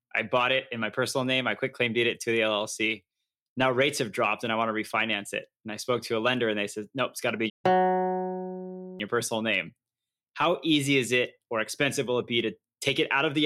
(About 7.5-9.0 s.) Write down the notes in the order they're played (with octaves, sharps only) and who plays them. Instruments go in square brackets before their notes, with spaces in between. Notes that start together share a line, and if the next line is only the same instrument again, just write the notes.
[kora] F#3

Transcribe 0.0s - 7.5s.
I bought it in my personal name. I quitclaim deed it to the LLC. Now rates have dropped and I want to refinance it. And I spoke to a lender and they said, nope, it's got to be in